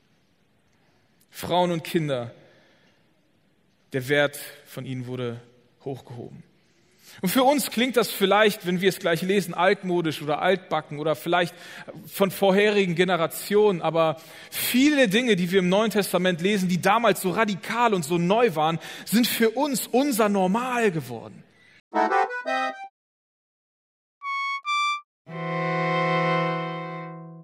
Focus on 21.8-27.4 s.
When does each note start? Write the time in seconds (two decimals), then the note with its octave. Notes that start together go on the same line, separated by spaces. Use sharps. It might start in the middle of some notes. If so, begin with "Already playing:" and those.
21.94 G#3 A3 D#4 E4 F#4 A4
22.10 F#4 G4 A4 B4 C5
22.29 B4
22.47 C4 D#5 E5 D#6 G6
22.73 G5
24.24 C#6
24.67 D6
25.31 E3 F#4 C5